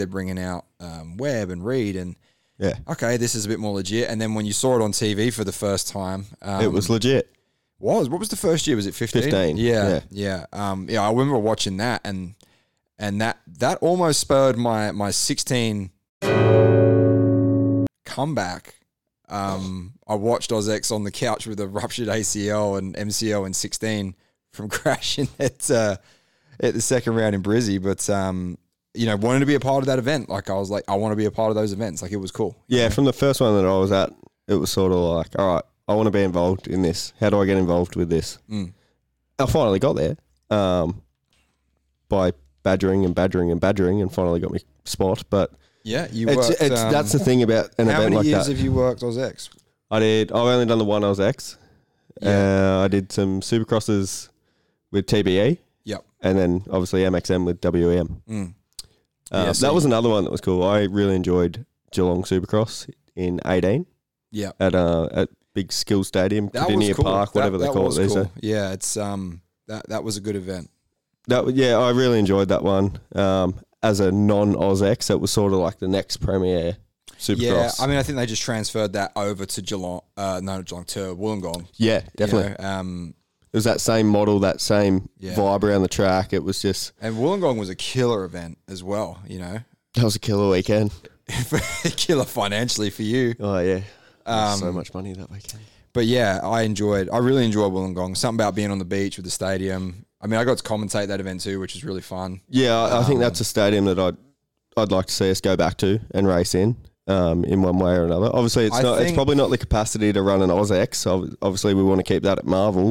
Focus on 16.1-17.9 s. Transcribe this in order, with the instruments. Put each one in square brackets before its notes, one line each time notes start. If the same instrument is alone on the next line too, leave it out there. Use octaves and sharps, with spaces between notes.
[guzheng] F#2 A2 C#3 G3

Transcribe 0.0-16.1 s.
they're bringing out um, Webb and Reed and, Yeah, okay, this is a bit more legit. And then when you saw it on TV for the first time, um, it was legit. was what was the first year? Was it fifteen? 15, Yeah, yeah, Um, yeah. I remember watching that, and and that that almost spurred my my sixteen